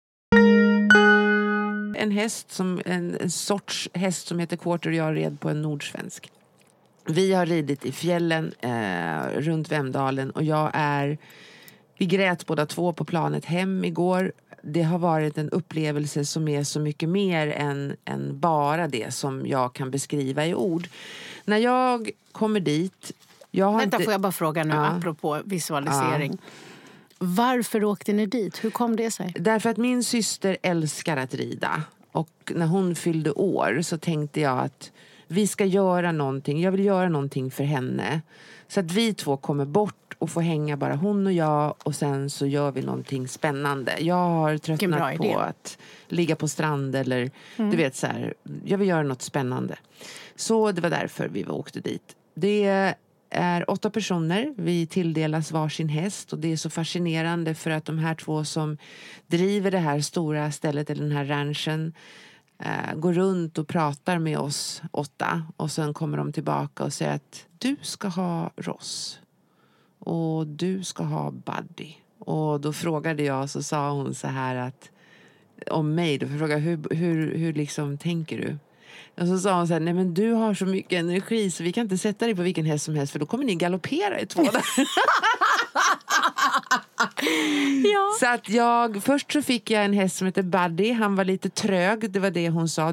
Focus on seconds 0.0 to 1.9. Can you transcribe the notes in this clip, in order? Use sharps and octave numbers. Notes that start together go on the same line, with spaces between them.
G#3 A#4 A#6
G#4 F#6